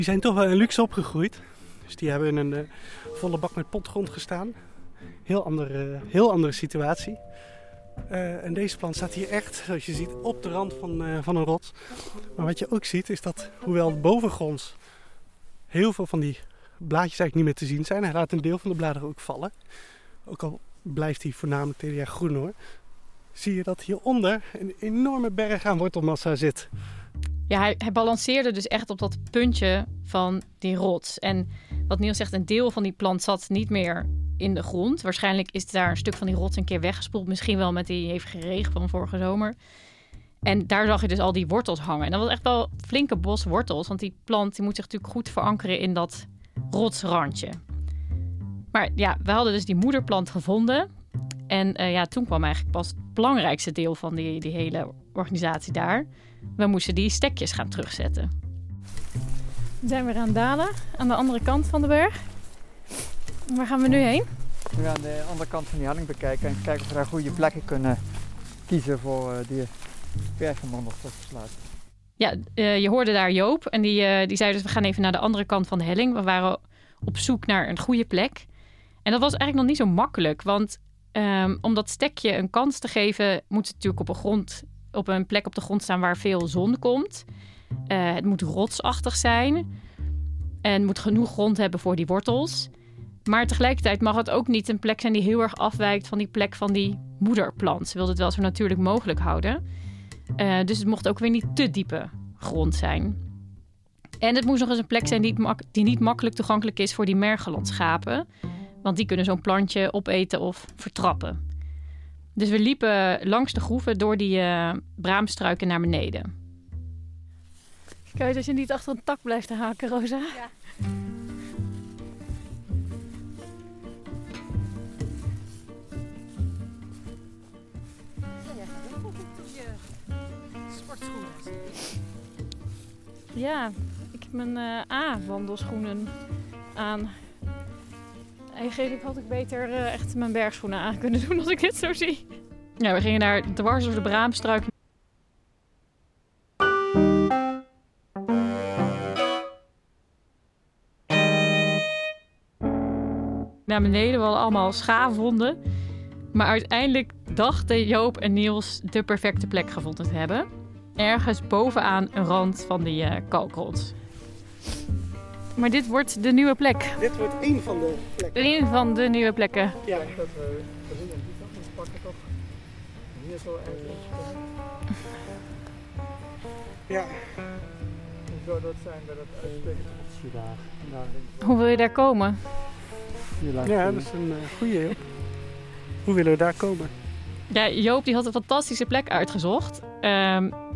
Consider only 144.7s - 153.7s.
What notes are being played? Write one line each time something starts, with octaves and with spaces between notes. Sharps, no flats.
G4 D6 F#6
D#2 G3 D#4
C4 G5
G3
G2 A#3
C3 F3 G3
B3 E4 C#5 D#6
D#3 G3 G#3 D#5
E1 A3 C#4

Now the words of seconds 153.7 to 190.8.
naar beneden. We hadden allemaal schaafwonden. Maar uiteindelijk dachten Joop en Niels de perfecte plek gevonden te hebben. Ergens bovenaan een rand van die uh, kalkrots. Maar dit wordt de nieuwe plek. Dit wordt één van de plekken. Een van de nieuwe plekken. Ja. dat we hier en die kant pakken toch. Hier zo ergens. Ja. Hoe zou dat zijn bij dat links. Hoe wil je daar komen? Ja, dat is een uh, goeie. Joop. Hoe willen we daar komen? Ja, Joop die had een fantastische plek uitgezocht. Ehm,